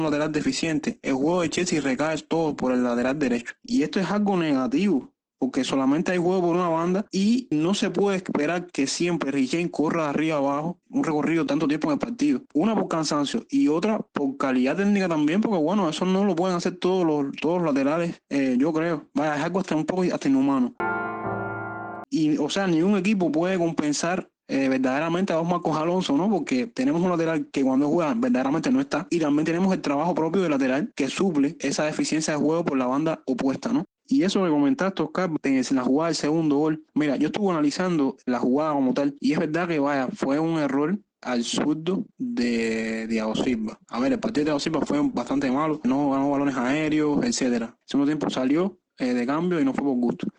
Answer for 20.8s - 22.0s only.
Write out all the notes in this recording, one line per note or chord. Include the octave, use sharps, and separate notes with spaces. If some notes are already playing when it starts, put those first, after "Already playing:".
Already playing: A1 A2 G3 F4 G4 A4
A1 A2 G3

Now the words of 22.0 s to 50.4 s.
Y, o sea, ningún equipo puede compensar eh, verdaderamente dos Marcos Alonso, ¿no? Porque tenemos un lateral que cuando juega verdaderamente no está. Y también tenemos el trabajo propio del lateral que suple esa deficiencia de juego por la banda opuesta, ¿no? Y eso que comentaste, Oscar, en la jugada del segundo gol. Mira, yo estuve analizando la jugada como tal y es verdad que, vaya, fue un error al surdo de Diego Silva. A ver, el partido de Diego Silva fue bastante malo, no ganó balones aéreos, etcétera. Segundo tiempo salió eh, de cambio y no fue por gusto.